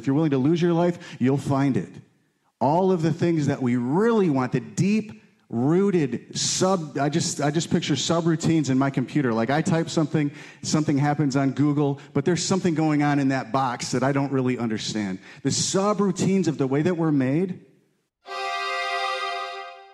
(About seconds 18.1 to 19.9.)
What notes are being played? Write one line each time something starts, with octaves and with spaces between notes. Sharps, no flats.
G4 C5 F5 G5 D#6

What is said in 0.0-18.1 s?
If you're willing to lose your life, you'll find it. All of the things that we really want, the deep rooted sub i just i just picture subroutines in my computer. Like i type something something happens on google but there's something going on in that box that i don't really understand. The subroutines of the way that we're made